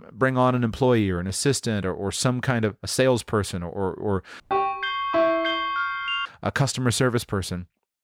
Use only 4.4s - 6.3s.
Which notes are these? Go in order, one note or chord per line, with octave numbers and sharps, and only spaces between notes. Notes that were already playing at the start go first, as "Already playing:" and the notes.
G4 C#6
G6 C7 G7
E4 C#6
G6 C7 G7
F6
F7